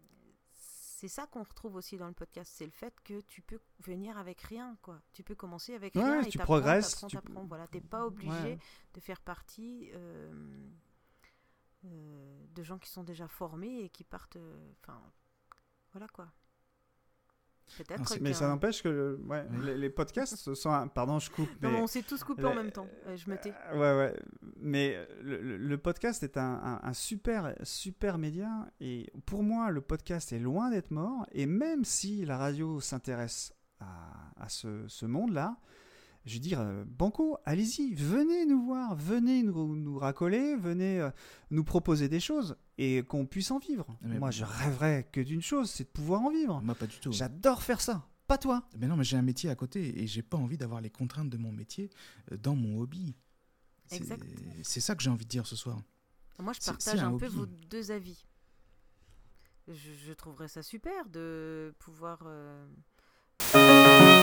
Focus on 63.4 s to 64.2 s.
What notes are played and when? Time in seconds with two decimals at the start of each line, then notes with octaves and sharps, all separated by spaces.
63.53 C#3 D#5
63.69 C#4
63.85 C#3
63.99 F#3